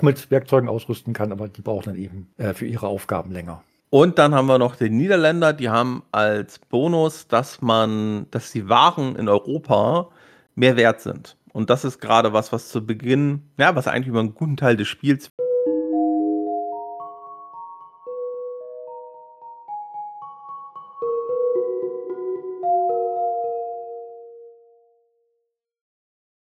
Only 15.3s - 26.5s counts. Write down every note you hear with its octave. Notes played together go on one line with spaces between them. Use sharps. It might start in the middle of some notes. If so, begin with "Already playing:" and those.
B4
D#4
F5
G#4
F5
A#5
C#6
C#6
A#5
C#6
B4
B4
D#5
A#5
A#5
A#5
G#5
G#5
C#6
C#6
C#6
A#4
B4
F#4
F#4
F#4
F#4
F5
A#4
F5
A#4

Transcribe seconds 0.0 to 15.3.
mit Werkzeugen ausrüsten kann, aber die brauchen dann eben äh, für ihre Aufgaben länger. Und dann haben wir noch den Niederländer, die haben als Bonus, dass man, dass die Waren in Europa mehr wert sind. Und das ist gerade was, was zu Beginn, ja, was eigentlich über einen guten Teil des Spiels